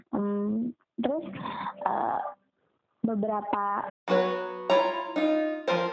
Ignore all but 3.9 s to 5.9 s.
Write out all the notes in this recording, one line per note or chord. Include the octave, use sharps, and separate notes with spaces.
F#3 B3 F#4 B4 C#5
E4 F4 C#5 A#5
D#4 F4
F3 F4 A#4 C5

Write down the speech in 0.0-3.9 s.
Hmm, terus uh, beberapa